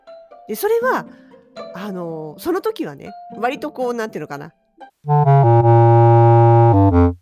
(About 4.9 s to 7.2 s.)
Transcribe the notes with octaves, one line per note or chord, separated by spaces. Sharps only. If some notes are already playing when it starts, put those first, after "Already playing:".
D3
C#3
A#2
A#2
G2
F2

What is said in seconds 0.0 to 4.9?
でそれはあのその時はね割とこう何ていうのかな。